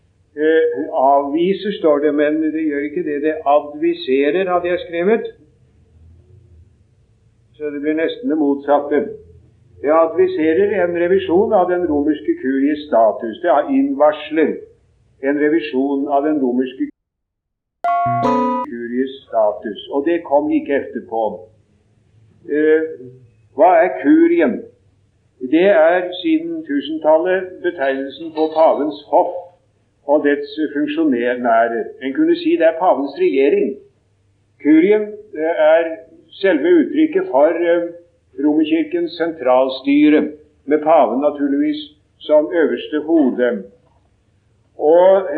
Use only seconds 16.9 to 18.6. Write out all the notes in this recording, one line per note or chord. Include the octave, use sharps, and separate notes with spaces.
F5 C#6
B2
B3 C#4 A4 C5 B5 D#6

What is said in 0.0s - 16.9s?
eh, avviser, står det, men det gjør ikke det. Det adviserer, hadde jeg skrevet. Så det blir nesten det motsatte. Det adviserer en revisjon av den romerske kuries status. Det innvarsler en revisjon av den romerske